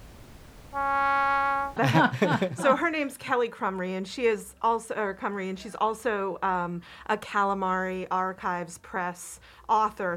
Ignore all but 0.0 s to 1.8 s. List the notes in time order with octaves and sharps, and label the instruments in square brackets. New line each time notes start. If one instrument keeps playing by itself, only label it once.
[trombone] C#4